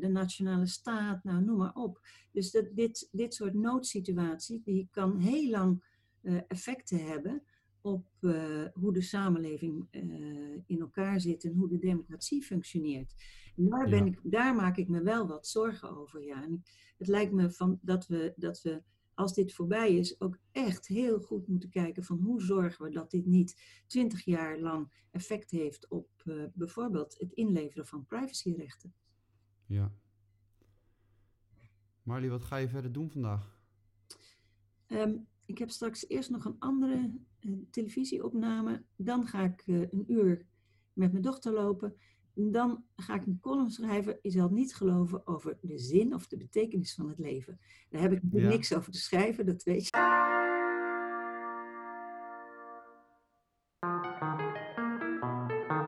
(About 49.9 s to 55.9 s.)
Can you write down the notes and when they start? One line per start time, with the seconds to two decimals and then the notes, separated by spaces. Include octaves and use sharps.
49.94 A#3 D4 F4
53.83 F3
54.04 F#5
54.22 D#3
54.39 G#4
54.55 D#5
54.78 A#3
55.01 E4
55.22 B2
55.50 A4
55.70 D#3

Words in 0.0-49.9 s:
de nationale staat, nou noem maar op. Dus dat, dit, dit soort noodsituaties, die kan heel lang effecten hebben op hoe de samenleving in elkaar zit en hoe de democratie functioneert. daar, ben ik, daar maak ik me wel wat zorgen over. Ja. En het lijkt me van, dat, we, dat we als dit voorbij is, ook echt heel goed moeten kijken van hoe zorgen we dat dit niet twintig jaar lang effect heeft op uh, bijvoorbeeld het inleveren van privacyrechten. Ja. Marlie, wat ga je verder doen vandaag? Um, ik heb straks eerst nog een andere uh, televisieopname. Dan ga ik uh, een uur met mijn dochter lopen. Dan ga ik een column schrijven, je zal niet geloven, over de zin of de betekenis van het leven. Daar heb ik niks over te schrijven, dat weet